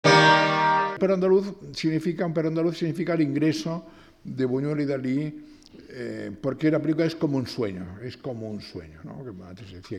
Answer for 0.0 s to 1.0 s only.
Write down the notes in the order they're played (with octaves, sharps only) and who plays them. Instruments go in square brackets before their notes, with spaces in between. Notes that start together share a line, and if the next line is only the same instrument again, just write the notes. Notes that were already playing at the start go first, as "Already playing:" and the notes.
[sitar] D#3 G3 A#3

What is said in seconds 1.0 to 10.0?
perro andaluz significa, un perro andaluz significa el ingreso de Buñuel y Dalí, eh, porque la película es como un sueño, es como un sueño, ¿no? Que antes decía